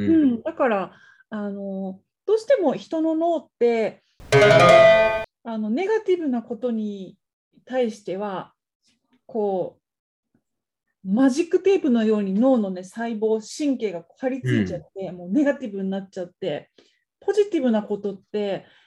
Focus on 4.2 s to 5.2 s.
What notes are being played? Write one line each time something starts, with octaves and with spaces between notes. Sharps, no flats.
C#3
G#3
E3
F3
A3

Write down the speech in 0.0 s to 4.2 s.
うんん、だからあのどうしても人の脳って